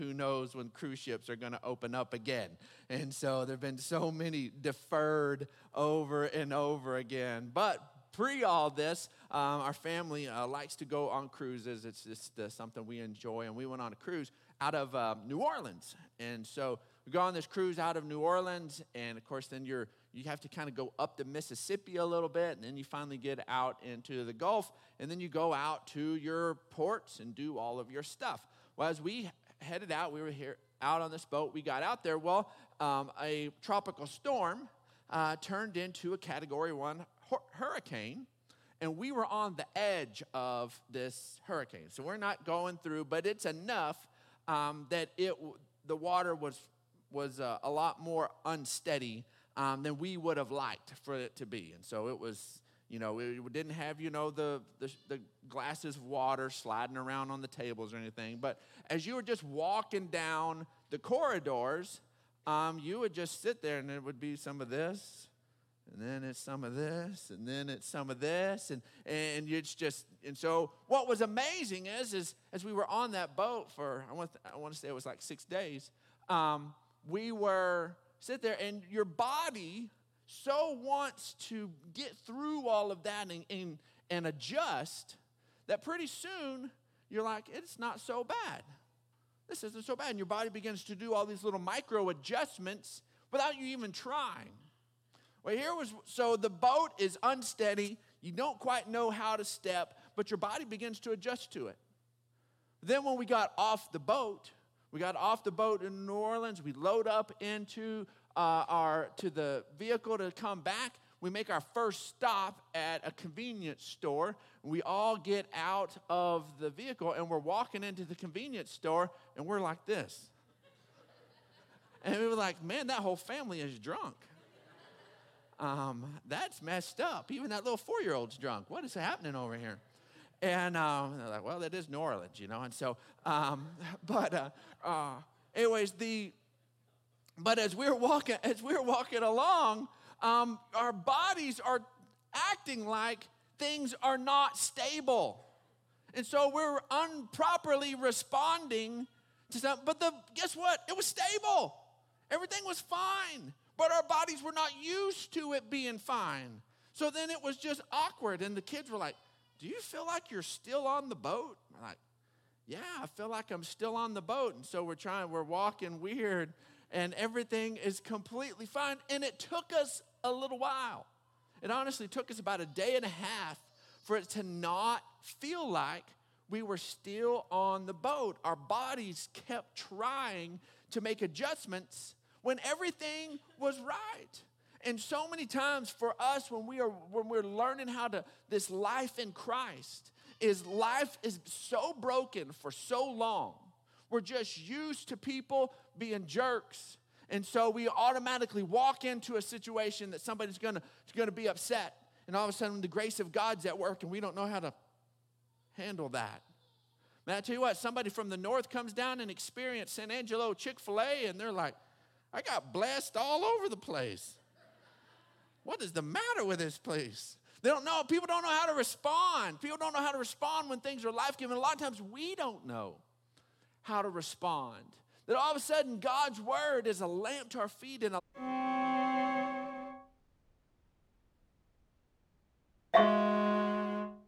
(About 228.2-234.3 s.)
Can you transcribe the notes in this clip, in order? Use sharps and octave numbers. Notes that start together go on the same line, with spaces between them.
C4 C#5
G#3 F#4 E5 F5 C#6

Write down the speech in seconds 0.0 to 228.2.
Who knows when cruise ships are going to open up again? And so there have been so many deferred over and over again. But pre all this, um, our family uh, likes to go on cruises. It's just uh, something we enjoy. And we went on a cruise out of uh, New Orleans. And so we go on this cruise out of New Orleans. And of course, then you're, you have to kind of go up the Mississippi a little bit. And then you finally get out into the Gulf. And then you go out to your ports and do all of your stuff. Well, as we headed out, we were here out on this boat. We got out there. Well, um, a tropical storm uh, turned into a category one hurricane and we were on the edge of this hurricane. So we're not going through, but it's enough um, that it the water was was uh, a lot more unsteady um, than we would have liked for it to be, and so it was. You know, it didn't have you know the, the the glasses of water sliding around on the tables or anything. But as you were just walking down the corridors, um, you would just sit there and it would be some of this, and then it's some of this, and then it's some of this, and, and it's just, and so what was amazing is, is as we were on that boat for, I want, I want to say it was like six days, um, we were sit there, and your body so wants to get through all of that and, and, and adjust that pretty soon you're like, it's not so bad. This isn't so bad. And your body begins to do all these little micro adjustments without you even trying. Well, here was so the boat is unsteady. You don't quite know how to step, but your body begins to adjust to it. Then, when we got off the boat, we got off the boat in New Orleans. We load up into uh, our to the vehicle to come back. We make our first stop at a convenience store. We all get out of the vehicle and we're walking into the convenience store and we're like this. And we were like, man, that whole family is drunk um, that's messed up. Even that little four year old's drunk. What is happening over here? And um, they're like, well, that is New Orleans, you know. And so, um, but uh, uh, anyways, the but as we're walking, as we're walking along, um, our bodies are acting like things are not stable, and so we're improperly responding to something. But the guess what? It was stable. Everything was fine but our bodies were not used to it being fine. So then it was just awkward, and the kids were like, Do you feel like you're still on the boat? I'm like, Yeah, I feel like I'm still on the boat. And so we're trying, we're walking weird, and everything is completely fine. And it took us a little while. It honestly took us about a day and a half for it to not feel like we were still on the boat. Our bodies kept trying to make adjustments when everything was right. And so many times for us when we are when we're learning how to this life in Christ is life is so broken for so long. We're just used to people being jerks. And so we automatically walk into a situation that somebody's gonna, gonna be upset. And all of a sudden the grace of God's at work and we don't know how to handle that. Man, I tell you what, somebody from the north comes down and experience San Angelo Chick-fil-A and they're like, I got blessed all over the place. What is the matter with this place? They don't know. People don't know how to respond. People don't know how to respond when things are life giving. A lot of times we don't know how to respond. That all of a sudden God's word is a lamp to our feet and a